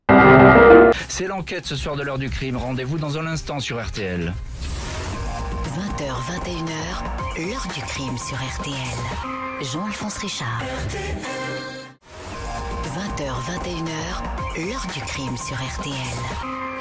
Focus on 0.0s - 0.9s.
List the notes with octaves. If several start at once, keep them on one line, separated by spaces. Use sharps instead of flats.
C2
C3
C2
A#3
F4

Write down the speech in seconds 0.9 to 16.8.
C'est l'enquête ce soir de l'heure du crime. Rendez-vous dans un instant sur RTL. 20h, 21h, l'heure du crime sur RTL. Jean-Alphonse Richard. 20h, 21h, l'heure du crime sur RTL.